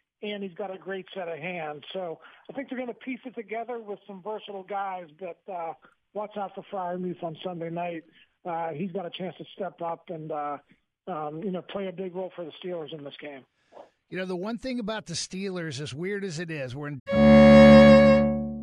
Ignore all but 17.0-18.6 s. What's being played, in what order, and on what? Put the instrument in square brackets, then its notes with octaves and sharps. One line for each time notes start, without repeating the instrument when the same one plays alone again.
[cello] D2 C#5